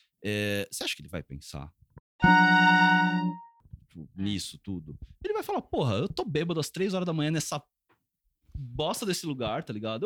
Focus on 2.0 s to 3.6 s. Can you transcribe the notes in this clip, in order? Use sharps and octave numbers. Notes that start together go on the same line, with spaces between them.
F3 F#3 D4 F#5 A#5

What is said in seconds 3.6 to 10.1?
tipo, nisso tudo? Ele vai falar, porra, eu tô bêbado às três horas da manhã nessa bosta desse lugar, tá ligado?